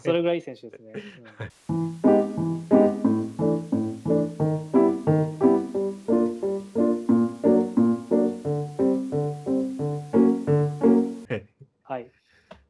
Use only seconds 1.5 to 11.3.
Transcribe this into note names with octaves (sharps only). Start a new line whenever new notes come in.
E3
G#3 B3 D#4 G4
E3
G#3 B3 D#4 G4
A2
E3 A3 D4
A2
E3 A3 D4
D#3
G3 B3 E4 G4
D#3
G3 B3 E4 G4
G3
A#3 D4 F4
G3
A#3 D4 F4
A#2
F#3 A#3 D4
A#2
F#3 A#3 D4
D3
G3 C4
D3
G3 C4
D3
F#3 A#3 C#4
D3
F#3 A#3 C#4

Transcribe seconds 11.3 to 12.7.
はい。